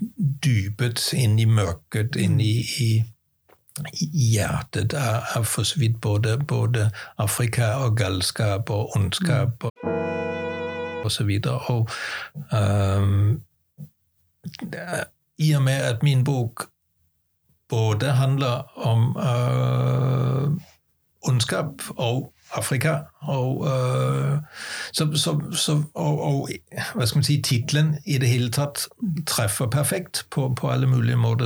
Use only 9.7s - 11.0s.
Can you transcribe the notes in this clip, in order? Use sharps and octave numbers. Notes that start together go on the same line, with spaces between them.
F#2 E3 A#3 E4 A#4 B4